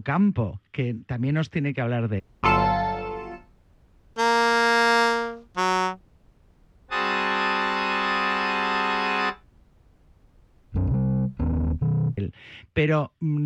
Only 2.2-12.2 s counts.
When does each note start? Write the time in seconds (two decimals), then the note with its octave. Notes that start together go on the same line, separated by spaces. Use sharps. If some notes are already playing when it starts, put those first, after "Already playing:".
2.43 G1 F#3 F4 A4 A5 E7
4.19 A#3
5.57 F#3
6.91 G3 C4 F#4 G#4 A5 D#6
10.74 B1 F#2 C#4
10.91 C3 G3
11.39 D#1 D#2 B3 C#4
11.81 B2 D#3